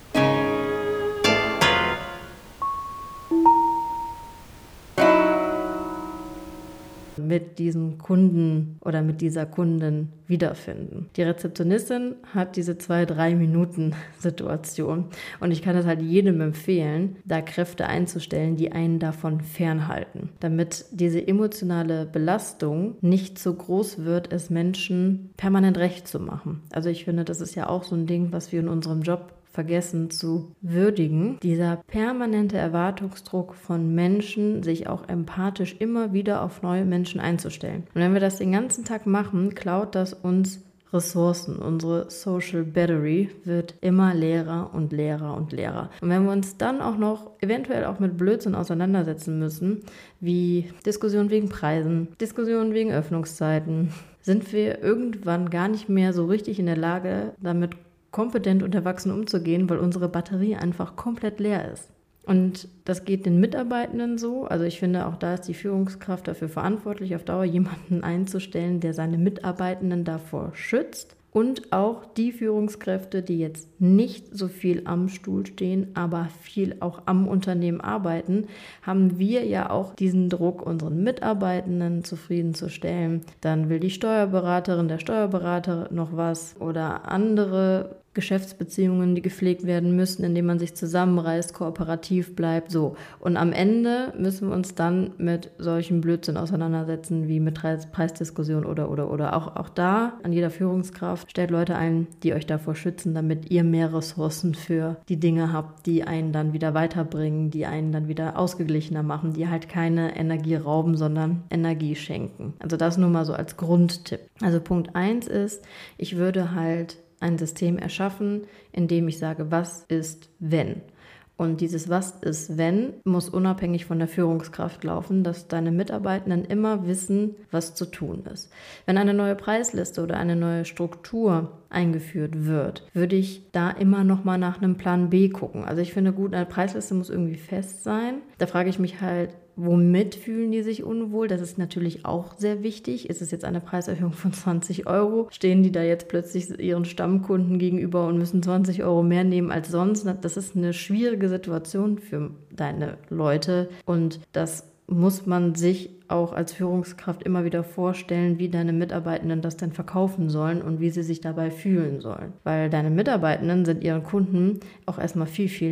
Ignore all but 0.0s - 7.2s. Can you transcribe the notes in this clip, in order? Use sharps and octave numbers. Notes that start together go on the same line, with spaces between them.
G#1 C#3 C#4 D#4 G#4
A1 A3 D5 F5 A5
F1 F3 F#3 F4 B4
C#6
E4
A#5
F#3 D#4 E4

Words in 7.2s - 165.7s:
mit diesem Kunden oder mit dieser Kundin wiederfinden. Die Rezeptionistin hat diese zwei, drei Minuten Situation und ich kann es halt jedem empfehlen, da Kräfte einzustellen, die einen davon fernhalten, damit diese emotionale Belastung nicht so groß wird, es Menschen permanent recht zu machen. Also ich finde, das ist ja auch so ein Ding, was wir in unserem Job vergessen zu würdigen. Dieser permanente Erwartungsdruck von Menschen, sich auch empathisch immer wieder auf neue Menschen einzustellen. Und wenn wir das den ganzen Tag machen, klaut das uns Ressourcen. Unsere Social Battery wird immer leerer und leerer und leerer. Und wenn wir uns dann auch noch eventuell auch mit Blödsinn auseinandersetzen müssen, wie Diskussionen wegen Preisen, Diskussionen wegen Öffnungszeiten, sind wir irgendwann gar nicht mehr so richtig in der Lage, damit kompetent und erwachsen umzugehen, weil unsere Batterie einfach komplett leer ist. Und das geht den Mitarbeitenden so. Also ich finde, auch da ist die Führungskraft dafür verantwortlich, auf Dauer jemanden einzustellen, der seine Mitarbeitenden davor schützt und auch die Führungskräfte, die jetzt nicht so viel am Stuhl stehen, aber viel auch am Unternehmen arbeiten, haben wir ja auch diesen Druck, unseren Mitarbeitenden zufriedenzustellen. Dann will die Steuerberaterin, der Steuerberater noch was oder andere Geschäftsbeziehungen, die gepflegt werden müssen, indem man sich zusammenreißt, kooperativ bleibt, so. Und am Ende müssen wir uns dann mit solchen Blödsinn auseinandersetzen, wie mit Preisdiskussion oder, oder, oder. Auch, auch da, an jeder Führungskraft, stellt Leute ein, die euch davor schützen, damit ihr mehr Ressourcen für die Dinge habt, die einen dann wieder weiterbringen, die einen dann wieder ausgeglichener machen, die halt keine Energie rauben, sondern Energie schenken. Also das nur mal so als Grundtipp. Also Punkt eins ist, ich würde halt ein System erschaffen, in dem ich sage, was ist, wenn. Und dieses Was ist, wenn muss unabhängig von der Führungskraft laufen, dass deine Mitarbeitenden immer wissen, was zu tun ist. Wenn eine neue Preisliste oder eine neue Struktur eingeführt wird, würde ich da immer noch mal nach einem Plan B gucken. Also ich finde gut, eine Preisliste muss irgendwie fest sein. Da frage ich mich halt, Womit fühlen die sich unwohl? Das ist natürlich auch sehr wichtig. Ist es jetzt eine Preiserhöhung von 20 Euro? Stehen die da jetzt plötzlich ihren Stammkunden gegenüber und müssen 20 Euro mehr nehmen als sonst? Das ist eine schwierige Situation für deine Leute und das muss man sich auch als Führungskraft immer wieder vorstellen, wie deine Mitarbeitenden das denn verkaufen sollen und wie sie sich dabei fühlen sollen. Weil deine Mitarbeitenden sind ihren Kunden auch erstmal viel, viel